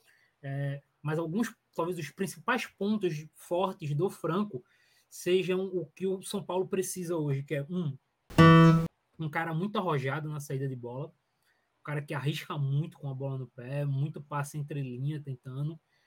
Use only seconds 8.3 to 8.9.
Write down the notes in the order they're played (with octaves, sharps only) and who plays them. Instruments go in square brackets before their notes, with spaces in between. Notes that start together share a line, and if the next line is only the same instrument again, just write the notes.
[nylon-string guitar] E3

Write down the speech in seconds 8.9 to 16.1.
um cara muito arrojado na saída de bola, cara que arrisca muito com a bola no pé, muito passe entre linha tentando.